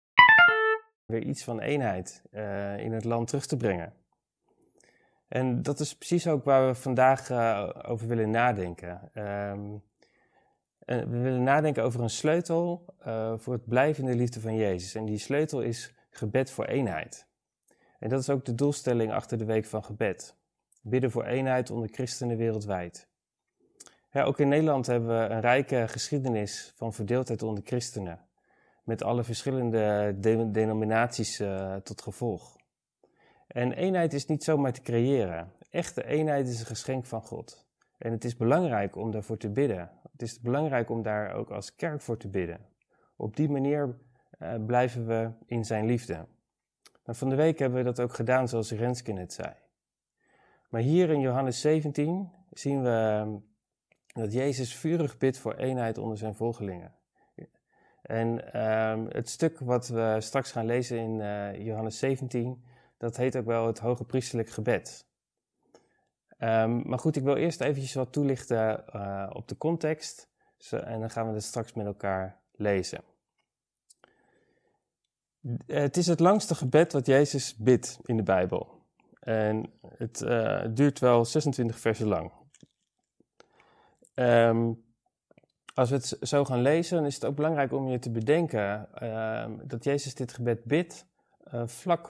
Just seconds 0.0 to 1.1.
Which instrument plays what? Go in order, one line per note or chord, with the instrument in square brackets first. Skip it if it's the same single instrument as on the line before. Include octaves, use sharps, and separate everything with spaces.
[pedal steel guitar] B5
A5
F5
A4